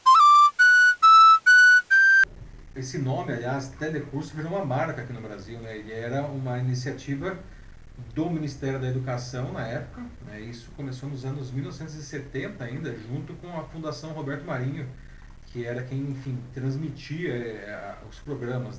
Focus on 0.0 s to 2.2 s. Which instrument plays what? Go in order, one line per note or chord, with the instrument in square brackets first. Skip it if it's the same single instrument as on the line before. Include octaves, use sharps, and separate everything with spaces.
[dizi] C6
E6
D6
F#6
E6
F#6
G6